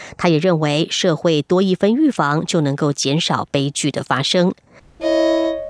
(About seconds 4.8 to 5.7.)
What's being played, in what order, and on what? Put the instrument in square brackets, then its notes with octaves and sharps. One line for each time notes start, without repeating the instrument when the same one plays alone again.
[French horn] E4 [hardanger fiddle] C#5 D#5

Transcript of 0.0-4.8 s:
他也认为，社会多一分预防，就能够减少悲剧的发生。